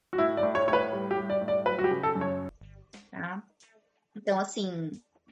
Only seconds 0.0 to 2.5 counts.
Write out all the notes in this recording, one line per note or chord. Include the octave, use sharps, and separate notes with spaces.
F#4
A2 E4
D5
A2
C#5
A2 C#5
B4
G3
G4
G3
D5
A2
D5
F#3 B4
F#4
G4
C#3
A4
F#2
C#5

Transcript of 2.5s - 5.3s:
tá? Então, assim,